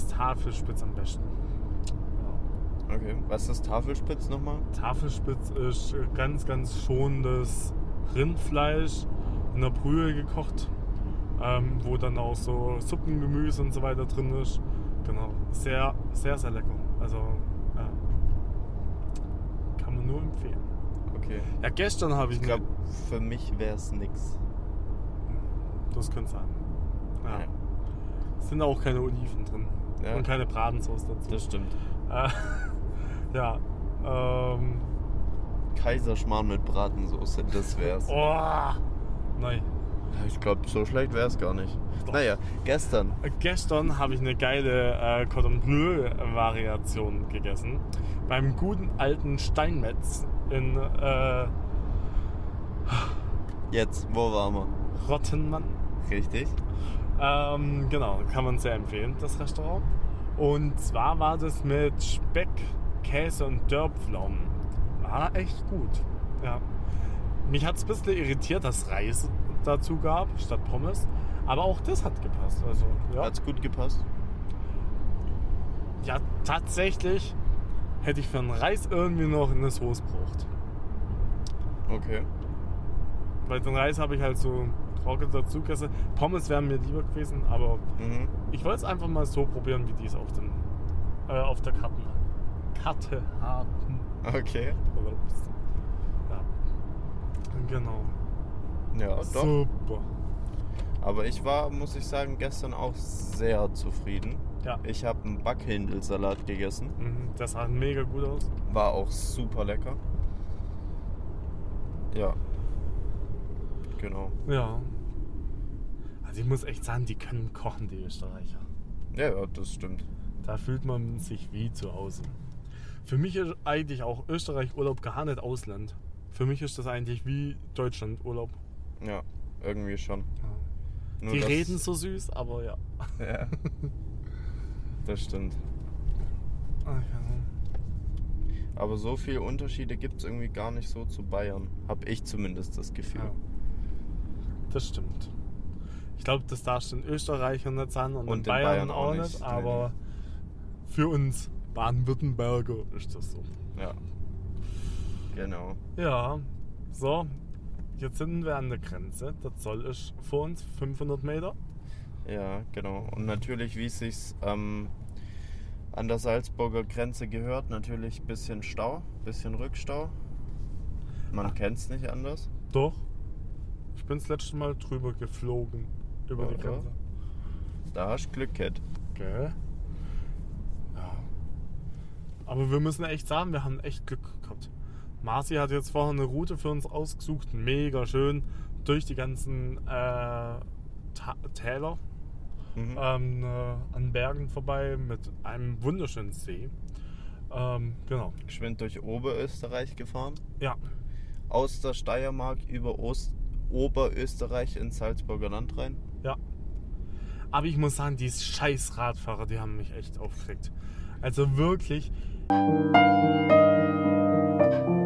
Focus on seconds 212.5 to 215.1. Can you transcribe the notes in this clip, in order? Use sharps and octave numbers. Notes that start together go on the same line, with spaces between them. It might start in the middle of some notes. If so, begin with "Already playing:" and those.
Already playing: G2 G5
D#3
G2 F5
D#3
G2 D#5
D#3
G2
D#3
C2 D5
F3